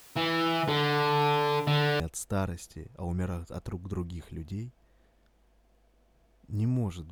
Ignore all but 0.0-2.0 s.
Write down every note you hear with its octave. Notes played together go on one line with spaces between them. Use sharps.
E3
D3
D3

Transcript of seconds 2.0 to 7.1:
от старости, а умирают от рук других людей, не может